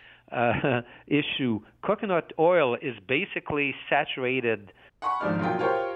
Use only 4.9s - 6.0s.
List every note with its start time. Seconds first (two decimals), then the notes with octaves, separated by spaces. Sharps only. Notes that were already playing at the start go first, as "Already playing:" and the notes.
5.02 F#5 G#5 B5 C#6
5.20 G#1 G#2 F3 D4 D5 F6
5.39 B1 A#2 F4 G5
5.59 F4 G4 A#4 C5 C#5 G5